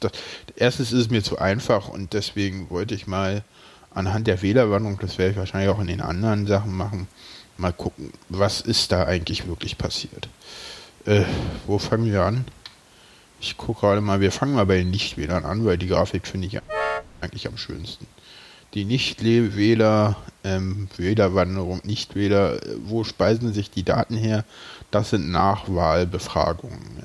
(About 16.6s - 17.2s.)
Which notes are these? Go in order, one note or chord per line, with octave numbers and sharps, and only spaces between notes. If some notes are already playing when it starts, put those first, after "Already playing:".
A4 C#5 D#5 F5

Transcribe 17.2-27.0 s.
eigentlich am schönsten. Die Nichtwähler, ähm, Wählerwanderung, Nichtwähler, äh, wo speisen sich die Daten her? Das sind Nachwahlbefragungen.